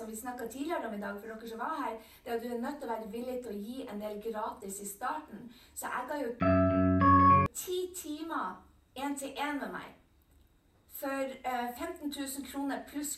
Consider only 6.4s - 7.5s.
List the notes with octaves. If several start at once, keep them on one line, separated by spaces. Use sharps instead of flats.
F#2 E5
F#2
F#2 C#5
C#5
C#3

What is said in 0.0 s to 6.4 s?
som vi snakka tidligere om i dag, for dere som var her, det at du er nødt til å være villig til å gi en del gratis i starten. Så jeg ga jo